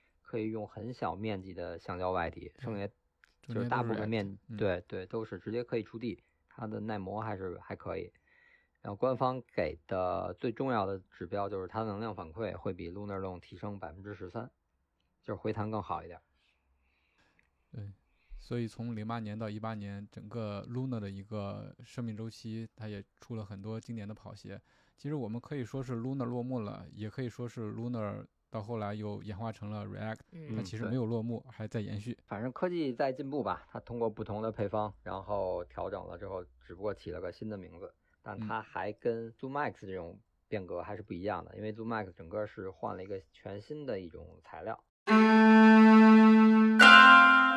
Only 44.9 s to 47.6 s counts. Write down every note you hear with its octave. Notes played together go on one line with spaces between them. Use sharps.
A3
C4 F5 F#6